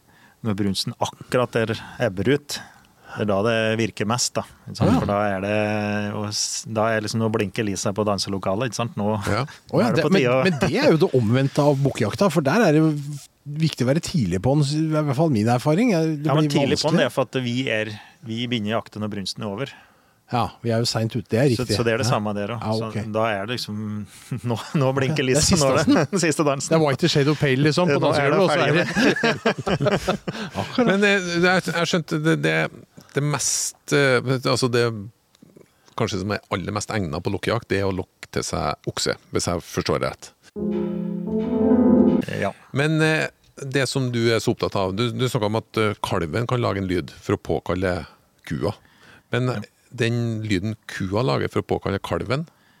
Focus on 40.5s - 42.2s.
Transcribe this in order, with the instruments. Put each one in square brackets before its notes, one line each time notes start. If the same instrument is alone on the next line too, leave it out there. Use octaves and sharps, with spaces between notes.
[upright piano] G#3
F3
A3
B3
A3
C4
A3
B3
G#3
F3
E3